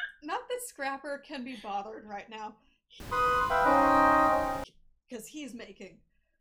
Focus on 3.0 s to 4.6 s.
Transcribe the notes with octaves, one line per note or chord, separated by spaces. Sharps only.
B4 B5 C6 D#6
B4 E5 F5 G5
C#4 D#4 C5 D#5 G5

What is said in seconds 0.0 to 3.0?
Not that Scrapper can be bothered right now,